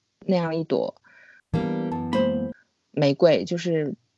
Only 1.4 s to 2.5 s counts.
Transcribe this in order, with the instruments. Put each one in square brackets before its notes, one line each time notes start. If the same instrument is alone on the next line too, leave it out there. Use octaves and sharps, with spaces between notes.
[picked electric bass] E3 B3 [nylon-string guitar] G3 A#3 D4
[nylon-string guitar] F#2 [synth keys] A5
[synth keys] G#3 A#3 [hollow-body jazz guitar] C5 B5